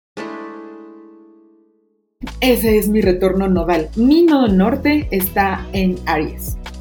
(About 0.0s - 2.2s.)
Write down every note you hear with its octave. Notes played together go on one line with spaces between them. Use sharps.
G#3 A3 D4 E4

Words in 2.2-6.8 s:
ese es mi retorno nodal. Mi nodo norte está en Aries.